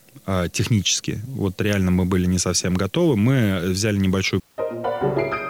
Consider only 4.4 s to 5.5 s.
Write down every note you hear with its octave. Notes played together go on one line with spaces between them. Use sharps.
A#4 C5 D#5
A#2
A#4 C5 D5 F5 F#5 B5
C2 C#3 F#3 A4
F#3 E4 G#4 A#4 C7 D7
D#6 G6 D7